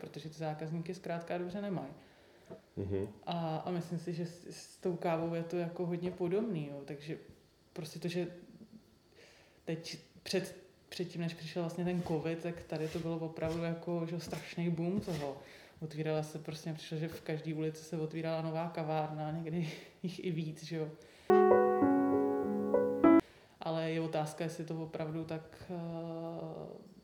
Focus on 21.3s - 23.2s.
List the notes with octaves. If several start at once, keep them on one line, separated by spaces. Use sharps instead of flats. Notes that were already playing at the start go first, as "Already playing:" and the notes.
Already playing: G#3 F#4
B4
C#4
G#4
G#3
B4
C#4 E4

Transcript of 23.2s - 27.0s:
Ale je otázka, jestli to opravdu tak uh,